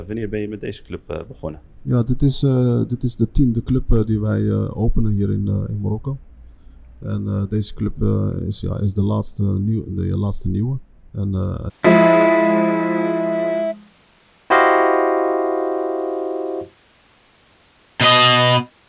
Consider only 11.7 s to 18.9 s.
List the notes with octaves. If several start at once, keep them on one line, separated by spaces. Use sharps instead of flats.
F3 G#3 E4
E4 F#4 G4 C5 D#5 F5
B2 D#5